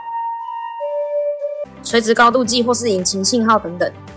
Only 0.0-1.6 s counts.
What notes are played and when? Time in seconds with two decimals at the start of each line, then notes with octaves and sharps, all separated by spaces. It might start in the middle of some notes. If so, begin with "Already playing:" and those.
Already playing: A#5
0.40 B5
0.48 A#5
0.79 D5
1.39 C#5
1.43 D5